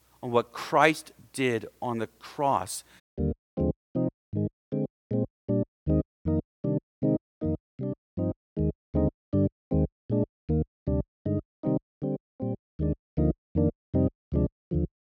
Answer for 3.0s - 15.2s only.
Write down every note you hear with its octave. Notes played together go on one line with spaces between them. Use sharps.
D#2 D3 G3 A#3
D#2 D3 F3 G#3 C4
C3 F3 C4 D#4
G#2 D#3 G#3
D3 G#3 C4
A#2 G#3 C4
A#2 G3 D4
D#2 D#3 G#3 C4 D#4
F2 D#3 A#3 D#4
C3 D#3 G3 D4
C3 D#3 G#3 C4 D#4
F2 D#3 A#3 D#4
C3 G3 D4
G2 F3 C4 D#4
D#2 D#3 G#3
D#2 D3 G#3 C4 D#4
G2 D3 G3 D4
D#2 D#3 G#3 C4
A#2 G#3 D4
D#2 D#3 A#3
D2 C3 G3 D4
G2 D3 G#3 D#4
C3 D#3 G3 C4 D#4
D3 G3 C4
A#2 G3 C4
D#2 D#3 G#3 D4
D2 D3 F3 A#3 D#4
F2 D#3 A#3 D4
F2 C3 G3 C4 D#4
D2 C3 F3 G#3 D4
D#2 D3 F3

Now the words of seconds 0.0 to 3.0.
on what Christ did on the cross,